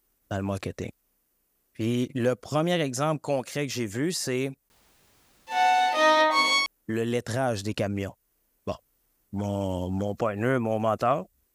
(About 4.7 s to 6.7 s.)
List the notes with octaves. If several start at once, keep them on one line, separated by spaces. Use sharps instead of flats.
F#5 A5
D#4 D#5
C#6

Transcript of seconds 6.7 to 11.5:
le lettrage des camions. Bon, mon, mon partner, mon mentor,